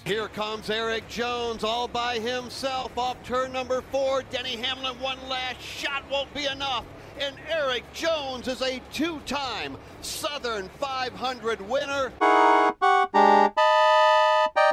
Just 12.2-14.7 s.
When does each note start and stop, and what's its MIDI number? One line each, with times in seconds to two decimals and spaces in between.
12.21 12.69 63
12.21 12.69 64
12.21 12.69 68
12.21 12.69 70
12.21 12.69 78
12.21 12.69 85
12.82 13.03 67
12.82 13.03 78
12.82 13.03 85
13.14 13.46 56
13.14 13.46 62
13.14 13.46 67
13.14 13.46 82
13.57 14.45 75
13.57 14.45 81
13.57 14.45 83
14.56 14.70 74
14.56 14.70 75
14.56 14.70 79
14.56 14.70 82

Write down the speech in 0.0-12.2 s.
Here comes Erik Jones all by himself off turn number four. Denny Hamlin, one last shot won't be enough. And Erik Jones is a two time Southern 500 winner.